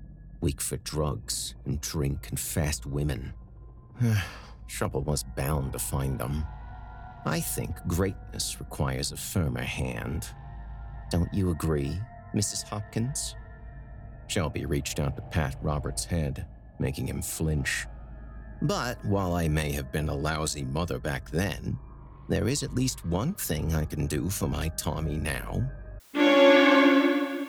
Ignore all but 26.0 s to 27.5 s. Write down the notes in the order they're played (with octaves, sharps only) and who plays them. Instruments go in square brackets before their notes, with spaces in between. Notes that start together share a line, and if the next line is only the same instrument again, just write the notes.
[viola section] C#4 D4 F4 C#5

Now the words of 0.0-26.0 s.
Weak for drugs and drink and fast women. Trouble was bound to find them. I think greatness requires a firmer hand. Don't you agree, Mrs. Hopkins? Shelby reached out to pat Robert's head, making him flinch. But while I may have been a lousy mother back then, there is at least one thing I can do for my Tommy now.